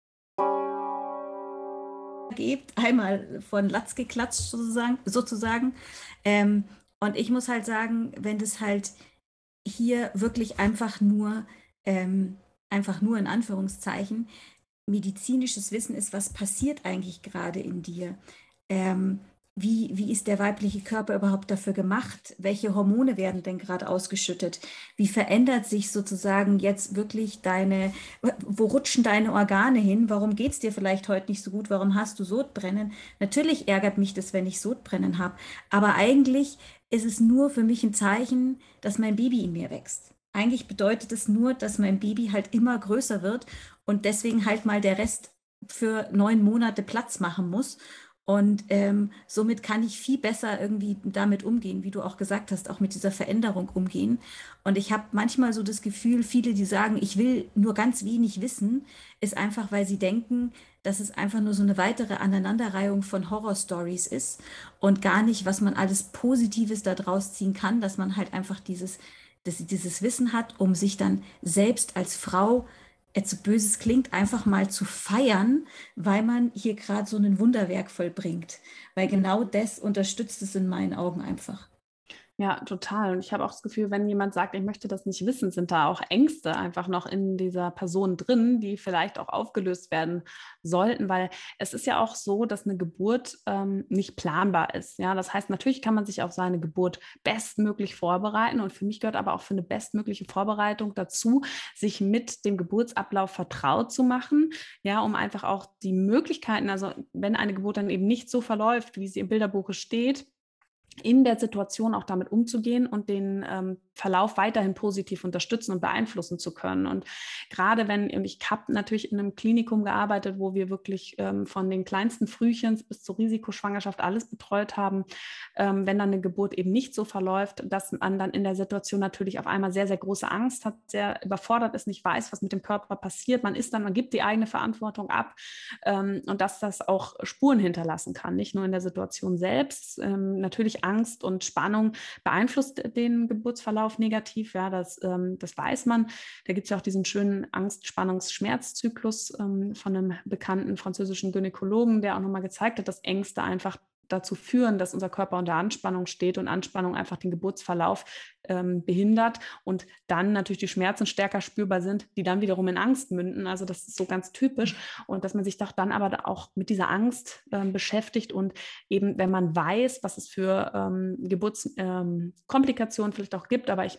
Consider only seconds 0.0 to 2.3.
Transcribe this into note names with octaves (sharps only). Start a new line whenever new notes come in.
G3 C#4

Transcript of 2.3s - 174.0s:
gibt, einmal von Latz geklatscht sozusagen. sozusagen. Ähm, und ich muss halt sagen, wenn das halt hier wirklich einfach nur, ähm, einfach nur in Anführungszeichen, medizinisches Wissen ist, was passiert eigentlich gerade in dir. Ähm, wie, wie ist der weibliche Körper überhaupt dafür gemacht? Welche Hormone werden denn gerade ausgeschüttet? Wie verändert sich sozusagen jetzt wirklich deine, wo rutschen deine Organe hin? Warum geht es dir vielleicht heute nicht so gut? Warum hast du Sodbrennen? Natürlich ärgert mich das, wenn ich Sodbrennen habe. Aber eigentlich ist es nur für mich ein Zeichen, dass mein Baby in mir wächst. Eigentlich bedeutet es nur, dass mein Baby halt immer größer wird und deswegen halt mal der Rest für neun Monate Platz machen muss Und ähm, somit kann ich viel besser irgendwie damit umgehen, wie du auch gesagt hast, auch mit dieser Veränderung umgehen. Und ich habe manchmal so das Gefühl, viele, die sagen, ich will nur ganz wenig wissen, ist einfach, weil sie denken, dass es einfach nur so eine weitere Aneinanderreihung von Horrorstories ist und gar nicht, was man alles Positives da draus ziehen kann, dass man halt einfach dieses, sie dieses Wissen hat, um sich dann selbst als Frau jetzt so böses klingt, einfach mal zu feiern, weil man hier gerade so ein Wunderwerk vollbringt. Weil genau das unterstützt es in meinen Augen einfach. Ja, total. Und ich habe auch das Gefühl, wenn jemand sagt, ich möchte das nicht wissen, sind da auch Ängste einfach noch in dieser Person drin, die vielleicht auch aufgelöst werden sollten, weil es ist ja auch so, dass eine Geburt ähm, nicht planbar ist. Ja, das heißt, natürlich kann man sich auf seine Geburt bestmöglich vorbereiten. Und für mich gehört aber auch für eine bestmögliche Vorbereitung dazu, sich mit dem Geburtsablauf vertraut zu machen. Ja, um einfach auch die Möglichkeiten, also wenn eine Geburt dann eben nicht so verläuft, wie sie im Bilderbuch steht, in der Situation auch damit umzugehen und den ähm, Verlauf weiterhin positiv unterstützen und beeinflussen zu können. Und gerade wenn, ich habe natürlich in einem Klinikum gearbeitet, wo wir wirklich ähm, von den kleinsten Frühchens bis zur Risikoschwangerschaft alles betreut haben, ähm, wenn dann eine Geburt eben nicht so verläuft, dass man dann in der Situation natürlich auf einmal sehr, sehr große Angst hat, sehr überfordert ist, nicht weiß, was mit dem Körper passiert. Man ist dann, man gibt die eigene Verantwortung ab ähm, und dass das auch Spuren hinterlassen kann, nicht nur in der Situation selbst. Ähm, natürlich Angst und Spannung beeinflusst den Geburtsverlauf Kreislauf negativ. Ja, das, ähm, das weiß man. Da gibt es ja auch diesen schönen Angst-, Spannungs-, Schmerzzyklus ähm, von einem bekannten französischen Gynäkologen, der auch nochmal gezeigt hat, dass Ängste einfach dazu führen, dass unser Körper unter Anspannung steht und Anspannung einfach den Geburtsverlauf ähm, behindert und dann natürlich die Schmerzen stärker spürbar sind, die dann wiederum in Angst münden. Also das ist so ganz typisch und dass man sich doch dann aber auch mit dieser Angst ähm, beschäftigt und eben, wenn man weiß, was es für ähm, Geburtskomplikationen ähm, vielleicht auch gibt, aber ich